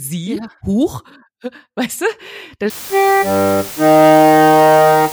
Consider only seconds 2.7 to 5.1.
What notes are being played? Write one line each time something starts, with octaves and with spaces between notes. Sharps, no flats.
G4
G2 G3
D#3 D#4